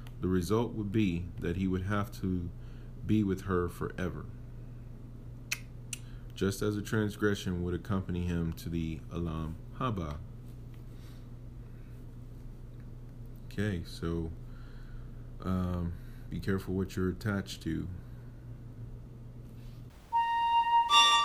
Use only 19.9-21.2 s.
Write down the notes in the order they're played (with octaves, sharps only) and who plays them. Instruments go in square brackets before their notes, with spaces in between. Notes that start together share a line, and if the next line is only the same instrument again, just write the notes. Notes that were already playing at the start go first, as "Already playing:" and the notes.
[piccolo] A#5
[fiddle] A#5 D6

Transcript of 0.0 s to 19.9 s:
the result would be that he would have to be with her forever. Just as a transgression would accompany him to the Olam Haba. Okay, so um, be careful what you're attached to.